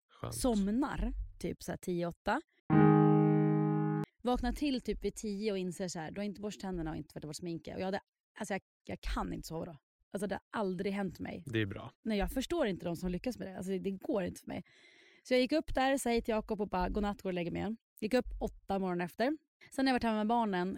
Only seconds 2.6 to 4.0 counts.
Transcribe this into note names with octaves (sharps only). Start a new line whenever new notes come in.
D#3 G#3